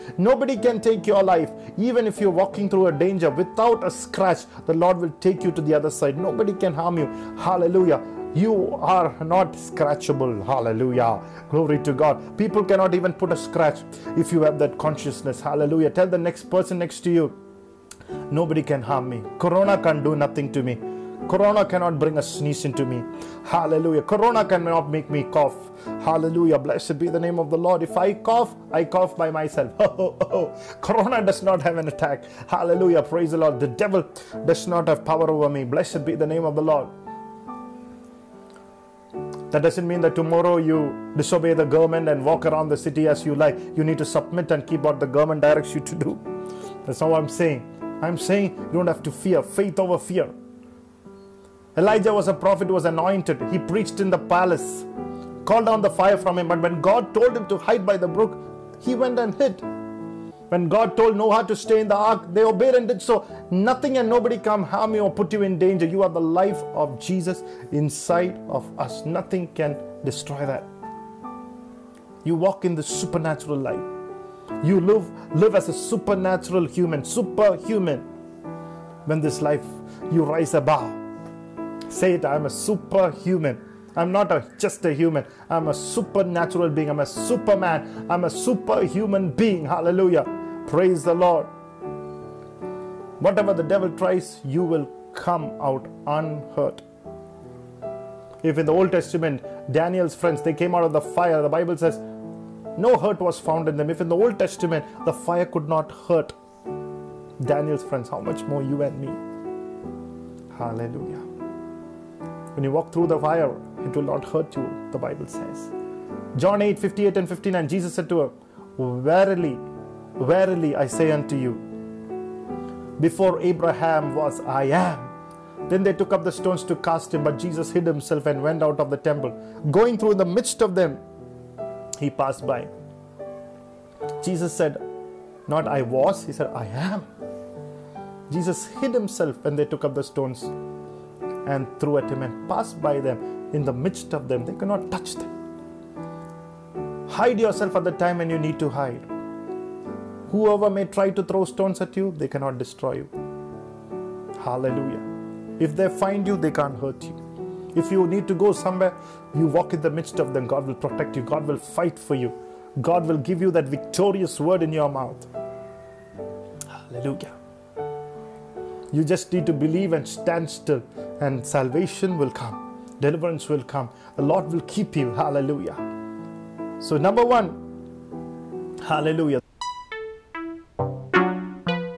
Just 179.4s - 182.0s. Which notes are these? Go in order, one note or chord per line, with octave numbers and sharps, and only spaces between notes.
B5
A4
E4
G2 C3
F#3 C#4 D4 F4 F#4
F3 B4